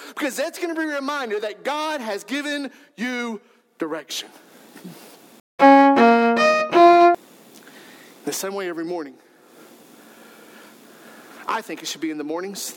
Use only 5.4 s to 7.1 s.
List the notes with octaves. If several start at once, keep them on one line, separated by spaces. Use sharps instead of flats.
C#4
A#3
D#5
F4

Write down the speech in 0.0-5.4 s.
because that's going to be a reminder that God has given you direction.